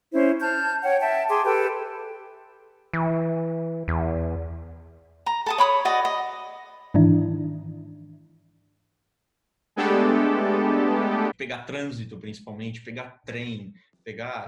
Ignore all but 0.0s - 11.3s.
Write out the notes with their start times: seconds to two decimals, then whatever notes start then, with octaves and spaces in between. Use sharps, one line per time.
0.13 C#4 E4 C5
0.41 A5 F6 G6
0.84 C#5 F#5 G5
1.01 E5 G5 A5
1.28 G#4 G5 C6 D6
1.45 G4 A4 B4 G5
2.93 E3
3.88 E2
5.26 A#5
5.46 A4 A5 D#6
5.58 C#5 B5 D6 D#6
5.85 F#4 D5 D#5
6.05 D#5
6.94 G#2 D#3 E3 D4 E4
9.76 G#3 A3 B3 D4 G4 A4